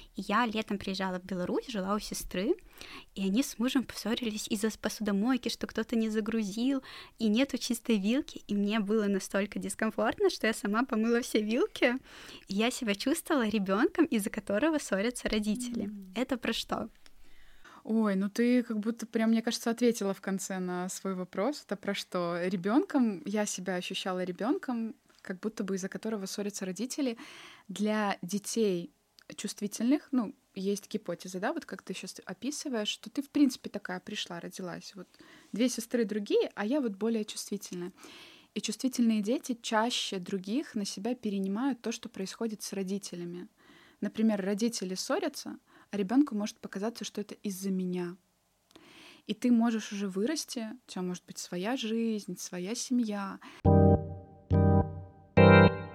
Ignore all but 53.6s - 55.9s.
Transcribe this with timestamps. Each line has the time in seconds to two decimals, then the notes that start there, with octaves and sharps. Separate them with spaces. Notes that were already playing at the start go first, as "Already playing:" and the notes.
53.65 F#2 D#3 G3
54.51 F#2 D#3 G3
55.37 G2 E3 G3 A#4 C5